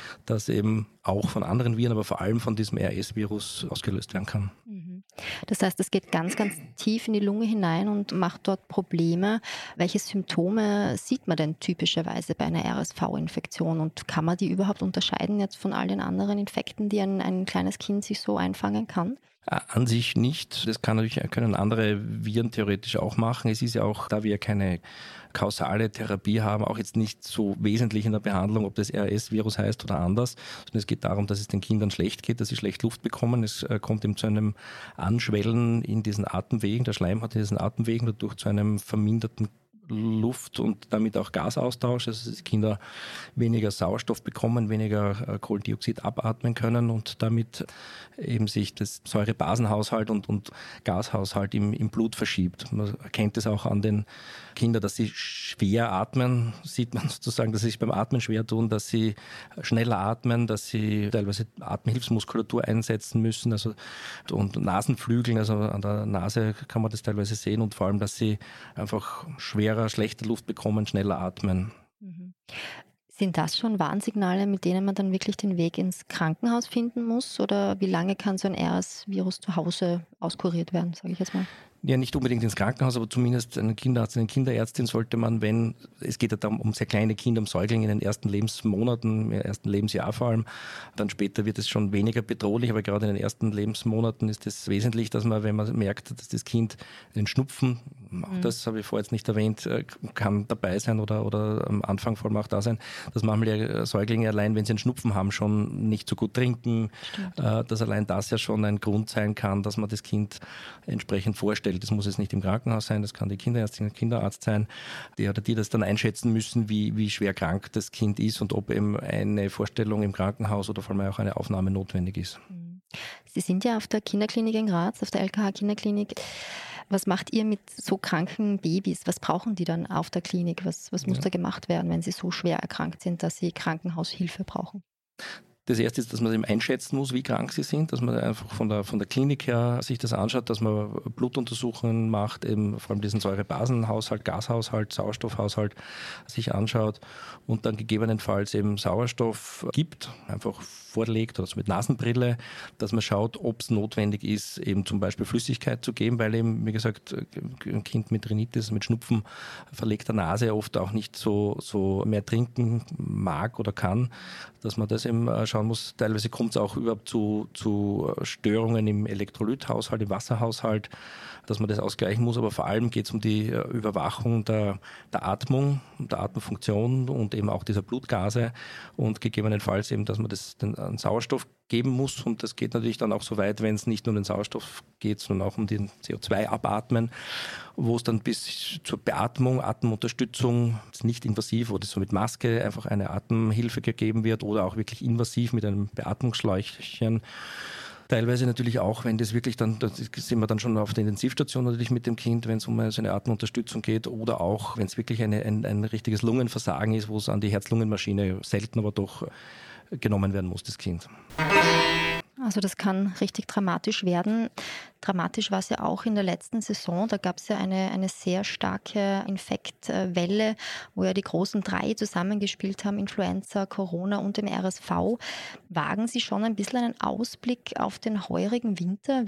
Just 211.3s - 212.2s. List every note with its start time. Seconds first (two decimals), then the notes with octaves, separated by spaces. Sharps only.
211.38 D#3
211.44 D3
211.50 G3
211.55 D#4
211.61 E3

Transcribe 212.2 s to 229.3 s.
Also das kann richtig dramatisch werden. Dramatisch war es ja auch in der letzten Saison. Da gab es ja eine, eine sehr starke Infektwelle, wo ja die großen drei zusammengespielt haben, Influenza, Corona und dem RSV. Wagen Sie schon ein bisschen einen Ausblick auf den heurigen Winter?